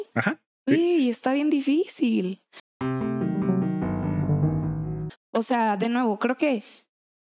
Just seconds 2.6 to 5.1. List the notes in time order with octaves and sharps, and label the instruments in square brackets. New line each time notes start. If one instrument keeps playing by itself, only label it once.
[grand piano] C3 [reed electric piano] C4
[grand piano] C3 [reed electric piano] A3
[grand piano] D#3 [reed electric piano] F#3
[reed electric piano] G3
[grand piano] C3
[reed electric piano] F#3
[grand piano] D#3
G1
[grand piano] G2 [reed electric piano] D#3
[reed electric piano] D3
[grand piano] G1
[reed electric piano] D3
[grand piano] A1 [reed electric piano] D#3
[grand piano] A1
F#3